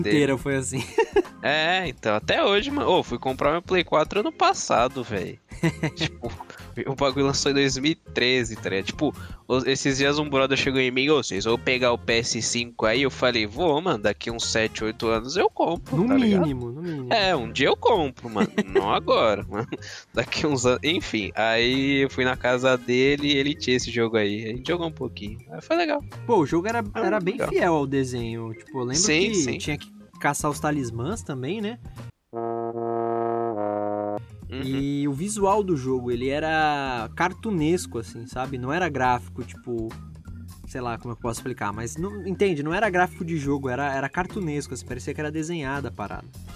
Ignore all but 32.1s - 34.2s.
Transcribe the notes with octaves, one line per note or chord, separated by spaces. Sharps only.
A#2
A#2
G#2